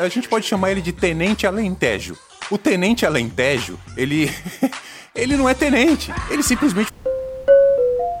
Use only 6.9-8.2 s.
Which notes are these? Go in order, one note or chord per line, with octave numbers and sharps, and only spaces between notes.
C5
C#5
B4
F5